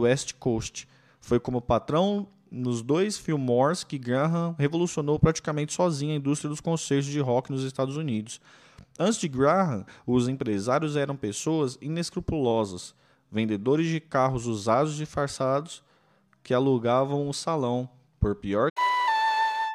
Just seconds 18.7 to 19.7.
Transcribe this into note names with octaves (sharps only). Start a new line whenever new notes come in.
B5
A5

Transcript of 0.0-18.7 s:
West Coast. Foi como patrão nos dois Fillmores que Graham revolucionou praticamente sozinho a indústria dos concertos de rock nos Estados Unidos. Antes de Graham, os empresários eram pessoas inescrupulosas vendedores de carros usados disfarçados que alugavam o salão, por pior